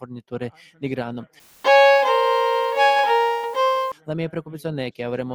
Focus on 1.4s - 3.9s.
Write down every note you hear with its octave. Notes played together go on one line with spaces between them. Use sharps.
C#5 G#5
A#4 C5
C#5 G#5
A#4
C5